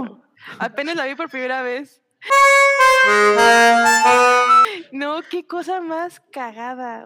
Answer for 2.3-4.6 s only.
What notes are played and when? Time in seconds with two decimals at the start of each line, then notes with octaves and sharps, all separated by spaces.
2.31 C#5
2.79 C5
3.06 G#3
3.37 A#3
3.85 A5
4.04 B3
4.49 E6